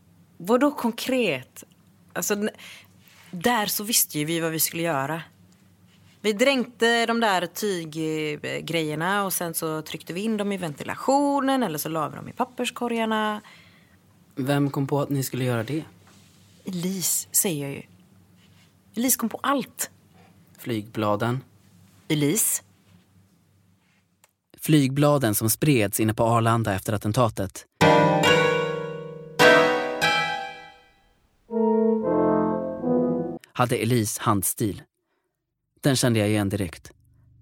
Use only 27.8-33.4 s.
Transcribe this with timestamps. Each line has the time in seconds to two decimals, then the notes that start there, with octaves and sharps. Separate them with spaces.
27.81 D#3 F3 G3 D4
28.23 A#4 B4 C#5
29.39 B3 D#4 G4 C#5 D#5 E5
30.02 E5 G5 G#5
31.52 A3 A#4
32.03 F2 C3 F3 A3 D#4 C5
32.80 G#1 E3 F3 B3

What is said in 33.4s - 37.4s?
hade Elise handstil. Den kände jag igen direkt.